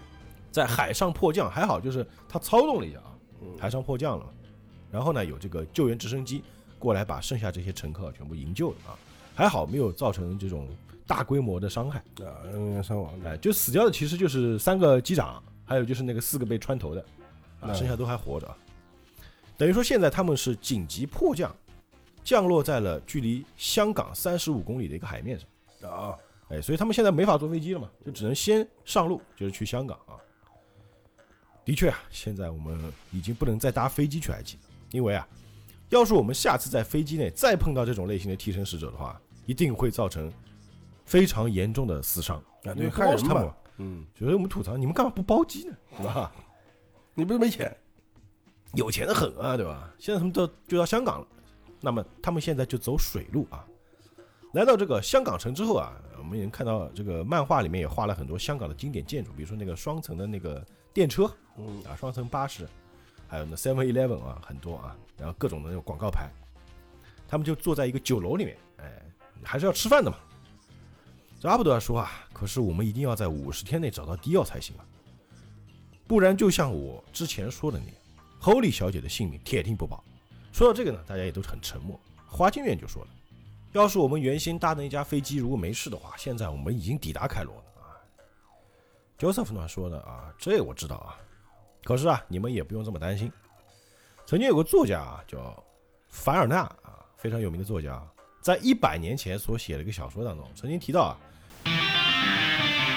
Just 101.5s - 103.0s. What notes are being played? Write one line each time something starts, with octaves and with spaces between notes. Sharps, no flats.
E3
G4
F4
C4
G2
D#3
D4
C3